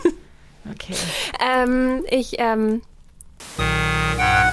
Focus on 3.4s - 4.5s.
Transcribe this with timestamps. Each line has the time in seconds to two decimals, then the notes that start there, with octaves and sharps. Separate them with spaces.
3.59 B1 A#2 D#3 D#6
4.19 G2 F#5 G5